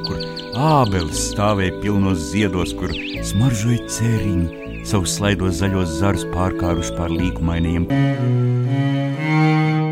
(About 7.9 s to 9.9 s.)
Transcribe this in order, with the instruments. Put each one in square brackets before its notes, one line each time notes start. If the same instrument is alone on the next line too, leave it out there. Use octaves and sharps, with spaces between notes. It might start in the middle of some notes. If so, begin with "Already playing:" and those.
Already playing: [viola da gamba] C#3
B2
C#3
D#3